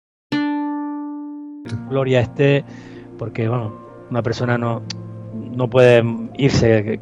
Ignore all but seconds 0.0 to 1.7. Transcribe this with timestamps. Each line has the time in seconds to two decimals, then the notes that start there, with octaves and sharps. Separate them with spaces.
0.32 D4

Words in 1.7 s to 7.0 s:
que en gloria esté, porque, bueno, una persona no, no puede irse